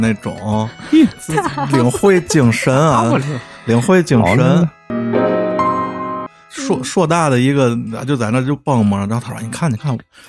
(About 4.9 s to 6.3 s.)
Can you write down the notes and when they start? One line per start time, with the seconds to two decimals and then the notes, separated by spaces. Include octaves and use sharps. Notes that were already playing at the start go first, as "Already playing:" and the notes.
Already playing: A#2 G3 A#3 D#5
5.13 F#3 C4 D#4
5.59 C6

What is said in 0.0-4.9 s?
那种领会精神啊，领会精神，